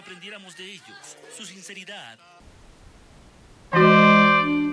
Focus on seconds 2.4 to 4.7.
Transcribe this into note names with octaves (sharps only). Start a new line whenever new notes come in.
E3 G#3 F#4 C5 D5
D4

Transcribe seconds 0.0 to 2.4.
aprendiéramos de ellos, su sinceridad,